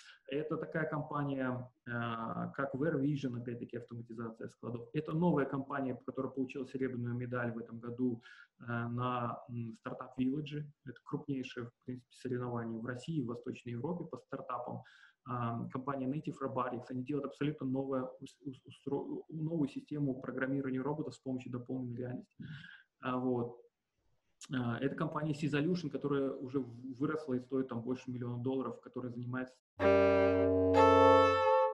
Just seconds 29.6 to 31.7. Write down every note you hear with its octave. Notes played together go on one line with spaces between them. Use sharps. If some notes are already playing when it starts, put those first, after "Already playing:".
F#2 G3
A4 C5 A5 C#6